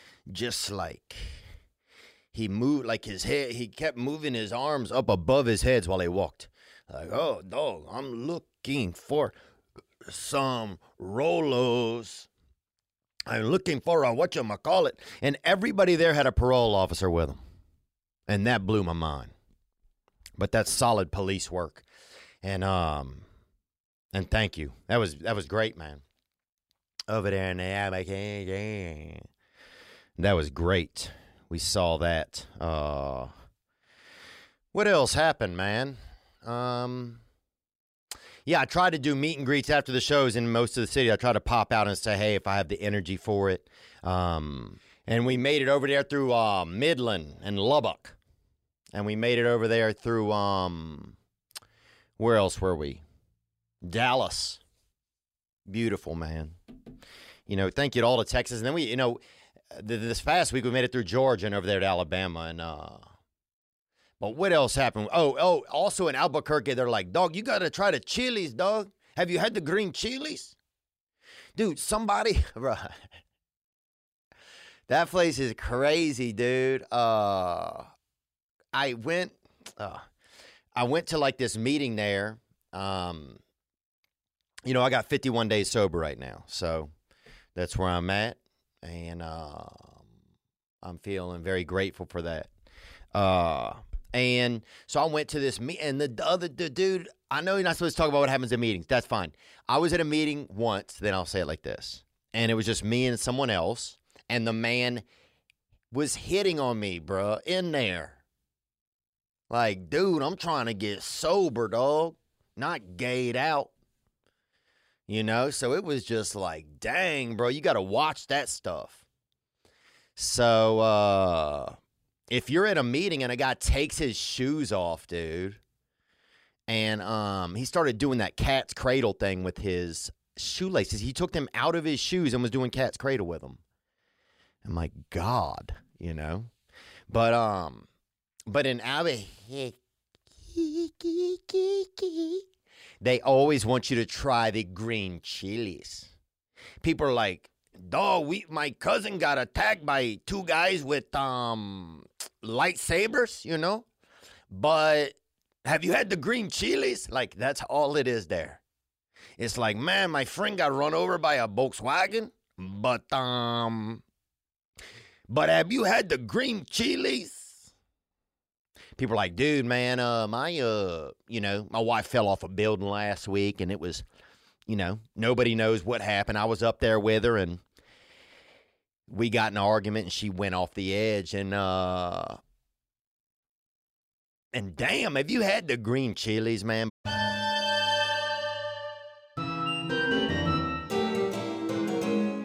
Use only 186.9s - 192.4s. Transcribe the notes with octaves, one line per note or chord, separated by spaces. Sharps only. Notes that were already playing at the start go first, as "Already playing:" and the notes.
G#2 D5 D#5 A5 F#6 G6
C#3 E3 E6
F7
C4 A#4 B4 G6
A3 C#4 G4 F#7
F2 E3 D4 A#6
D#2 C4 E6
F#3 A3 D#4 G4 A#4 B4
G3
A#3 E4 C5
C3 E3 G#3 B4 C5
F#3 A#4
G#3 C#4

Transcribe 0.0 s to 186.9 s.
just like he moved like his head he kept moving his arms up above his heads while he walked. Like oh dog i'm looking for some rolos i'm looking for a what you call it. And everybody there had a parole officer with them. And that blew my mind. But that's solid police work. And um and thank you. That was that was great man. Over there in the Abbey. that was great we saw that. Uh, what else happened, man? Um, yeah, I try to do meet and greets after the shows in most of the city. I try to pop out and say, hey, if I have the energy for it. Um, and we made it over there through uh, Midland and Lubbock. And we made it over there through, um, where else were we? Dallas. Beautiful, man. You know, thank you to all the Texas. And then we, you know, this past week we made it through Georgia and over there to Alabama and uh but what else happened? Oh, oh, also in Albuquerque, they're like, dog, you gotta try the chilies, dog. Have you had the green chilies? Dude, somebody that place is crazy, dude. Uh I went uh I went to like this meeting there. Um you know, I got 51 days sober right now. So that's where I'm at and um, I'm feeling very grateful for that. Uh, and so I went to this meet, and the other the dude. I know you're not supposed to talk about what happens in meetings. That's fine. I was at a meeting once. Then I'll say it like this, and it was just me and someone else, and the man was hitting on me, bro, in there. Like, dude, I'm trying to get sober, dog, not gayed out. You know, so it was just like, dang, bro, you got to watch that stuff. So, uh, if you're at a meeting and a guy takes his shoes off, dude, and um, he started doing that cat's cradle thing with his shoelaces. He took them out of his shoes and was doing cat's cradle with them. I'm like, God, you know. But um, but in Abbey, they always want you to try the green chilies. People are like, dog, we my cousin got attacked by two guys with um lightsabers, you know? But have you had the green chilies? Like that's all it is there. It's like, man, my friend got run over by a Volkswagen, but um but have you had the green chilies? People are like, dude, man, uh my uh, you know, my wife fell off a building last week and it was, you know, nobody knows what happened. I was up there with her and we got an argument and she went off the edge and uh and damn, have you had the green chilies, man?